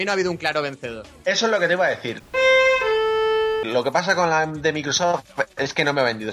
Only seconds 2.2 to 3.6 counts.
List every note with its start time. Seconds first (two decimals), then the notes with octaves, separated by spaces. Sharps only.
2.35 C5
2.84 A4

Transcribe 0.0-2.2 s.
no ha habido un claro vencedor. Eso es lo que te iba a decir.